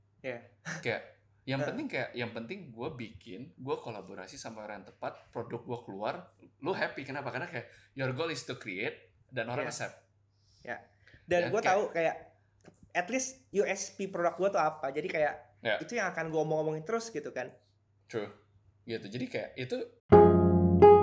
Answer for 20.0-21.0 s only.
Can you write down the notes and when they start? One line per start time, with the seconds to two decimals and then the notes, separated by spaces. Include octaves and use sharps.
20.12 F#2 F3 G#3 G#4
20.82 G#4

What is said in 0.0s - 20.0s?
Ya. kayak yang Eh. penting kayak yang penting gue bikin gue kolaborasi sama orang yang tepat produk gue keluar lu happy kenapa karena kayak your goal is to create dan orang Iya. accept Dan Ya, gue kayak- tahu kayak at least USP produk gue tuh apa. Jadi kayak Ya. itu yang akan gue omong-omongin terus gitu kan. true gitu jadi kayak itu